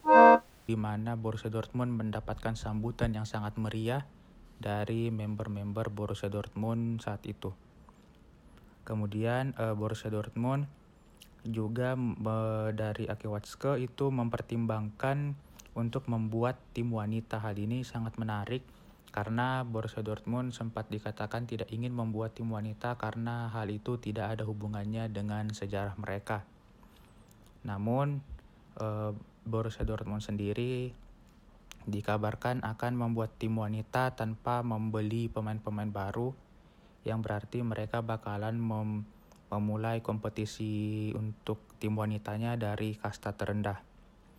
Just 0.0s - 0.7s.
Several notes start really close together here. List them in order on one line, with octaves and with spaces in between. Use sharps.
D#4 C5 A#3